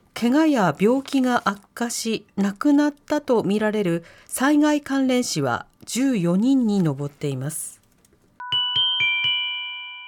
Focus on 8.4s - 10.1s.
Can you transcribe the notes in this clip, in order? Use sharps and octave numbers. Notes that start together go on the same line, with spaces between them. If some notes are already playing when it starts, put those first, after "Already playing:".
Already playing: B5 F#6
F#7
G7
D7
F#7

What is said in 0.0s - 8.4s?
怪我や病気が悪化し亡くなったとみられる災害関連死は14人に上っています。